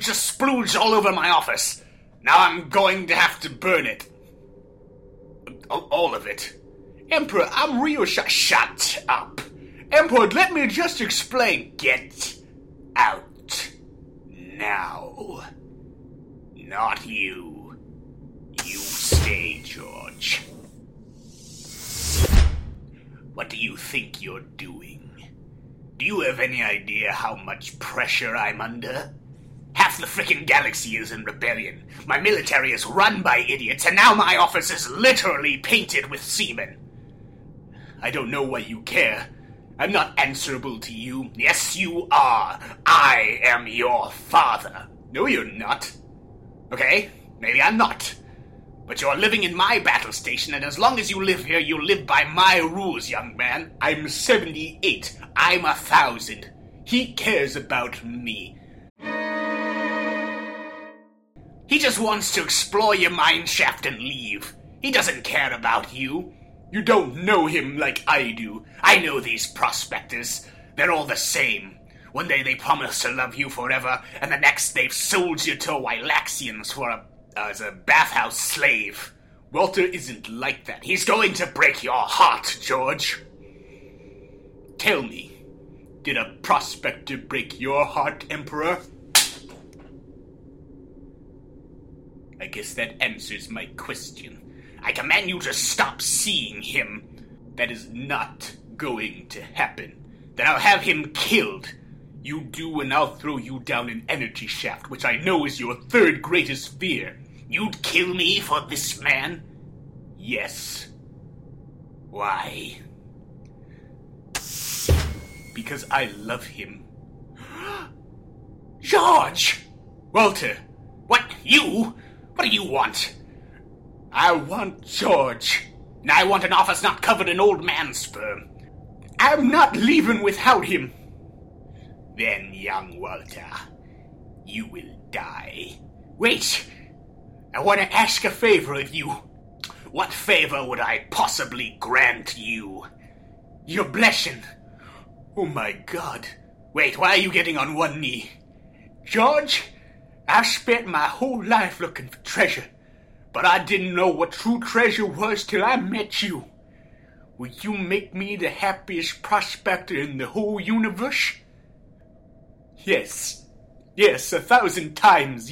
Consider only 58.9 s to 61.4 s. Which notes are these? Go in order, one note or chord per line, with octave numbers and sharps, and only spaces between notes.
A3 D4 D#4 B4 C#5 D#5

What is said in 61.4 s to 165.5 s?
He just wants to explore your mine shaft and leave. He doesn't care about you. You don't know him like I do. I know these prospectors. They're all the same. One day they promise to love you forever, and the next they've sold you to Wylaxians for a as a bathhouse slave. Walter isn't like that. He's going to break your heart, George. Tell me, did a prospector break your heart, Emperor? I guess that answers my question. I command you to stop seeing him. That is not going to happen. Then I'll have him killed. You do, and I'll throw you down an energy shaft, which I know is your third greatest fear. You'd kill me for this man? Yes. Why? Because I love him. George! Walter! What? You? What do you want? I want George. and I want an office not covered in old man sperm. I'm not leaving without him. Then, young Walter, you will die. Wait! I want to ask a favor of you. What favor would I possibly grant you? Your blessing. Oh my god. Wait, why are you getting on one knee? George, I've spent my whole life looking for treasure, but I didn't know what true treasure was till I met you. Will you make me the happiest prospector in the whole universe? Yes. Yes, a thousand times